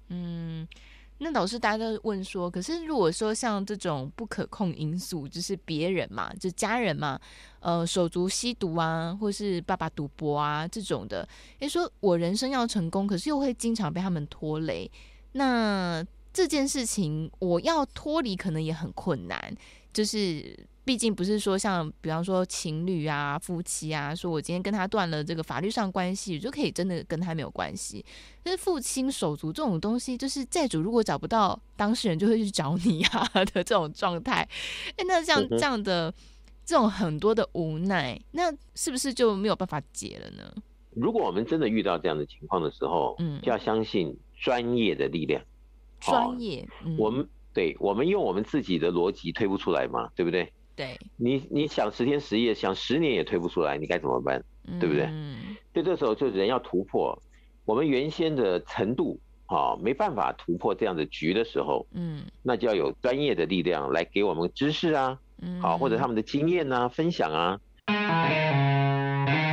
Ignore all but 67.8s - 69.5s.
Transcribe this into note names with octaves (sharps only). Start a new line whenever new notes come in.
G#3
E3
C#3
D#3
C#3
C#3
D#3